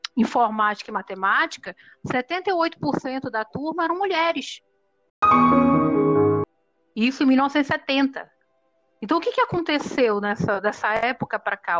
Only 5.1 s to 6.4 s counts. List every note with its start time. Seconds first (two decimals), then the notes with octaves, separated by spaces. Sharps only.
5.22 D#6
5.31 E2 C#6
5.51 C#4
5.73 D#3
5.94 G#3
6.15 G#2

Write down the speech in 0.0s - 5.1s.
informática e matemática, 78% da turma eram mulheres.